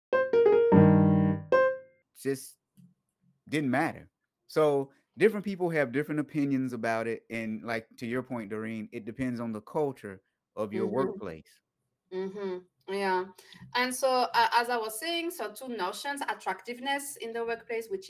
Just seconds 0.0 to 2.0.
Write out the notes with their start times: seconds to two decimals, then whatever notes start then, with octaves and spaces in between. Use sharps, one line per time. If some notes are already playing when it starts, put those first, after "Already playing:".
0.13 C5
0.33 A#4
0.46 G#4
0.52 A#4
0.72 G2 D#3
1.52 C5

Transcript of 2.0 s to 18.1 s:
just didn't matter so different people have different opinions about it and like to your point Darine it depends on the culture of your mm-hmm. workplace mm-hmm. Yeah. And so, uh, as I was saying, so two notions attractiveness in the workplace, which